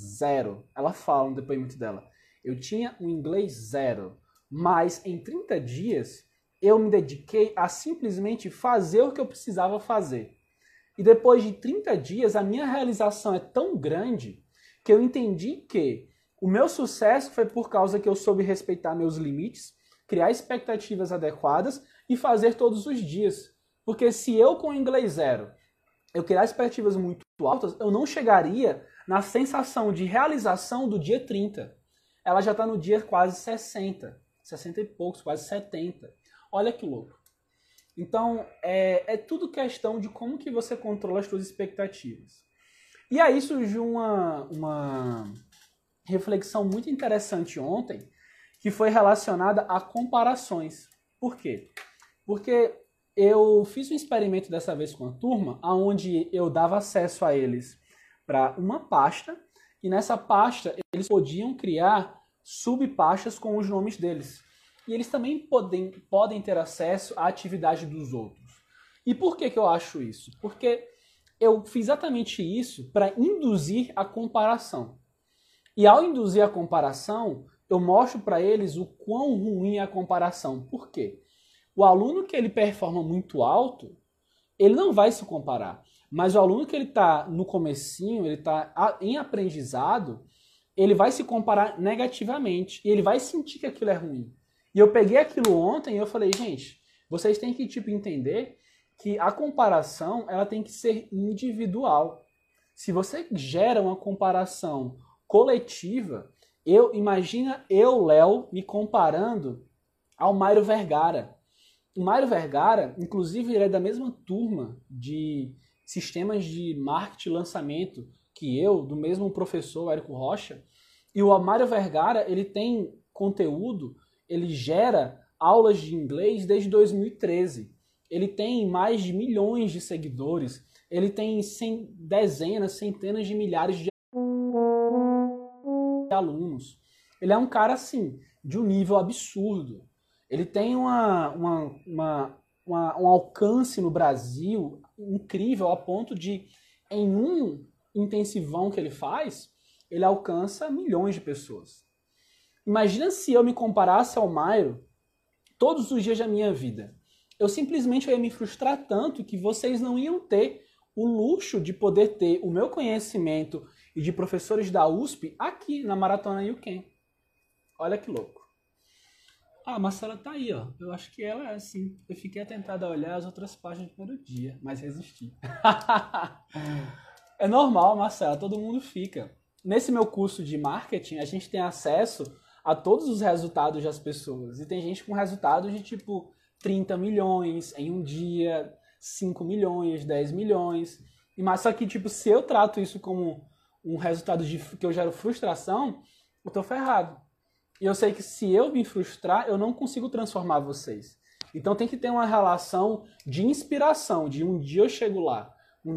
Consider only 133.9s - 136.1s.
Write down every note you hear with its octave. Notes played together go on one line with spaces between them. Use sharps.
B3
A#3
B3
C#4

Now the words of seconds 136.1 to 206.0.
alunos. Ele é um cara, assim, de um nível absurdo. Ele tem uma, uma, uma, uma um alcance no Brasil incrível, a ponto de, em um intensivão que ele faz, ele alcança milhões de pessoas. Imagina se eu me comparasse ao Mairo todos os dias da minha vida. Eu simplesmente ia me frustrar tanto que vocês não iam ter o luxo de poder ter o meu conhecimento e de professores da USP aqui na Maratona UCAM. Olha que louco. Ah, a Marcela tá aí, ó. Eu acho que ela é assim. Eu fiquei tentado a olhar as outras páginas do primeiro dia, mas resisti. é normal, Marcela, todo mundo fica. Nesse meu curso de marketing, a gente tem acesso a todos os resultados das pessoas. E tem gente com resultados de tipo 30 milhões em um dia, 5 milhões, 10 milhões. E mas só que tipo, se eu trato isso como um resultado de que eu gero frustração, eu tô ferrado. E eu sei que se eu me frustrar, eu não consigo transformar vocês. Então tem que ter uma relação de inspiração, de um dia eu chego lá, um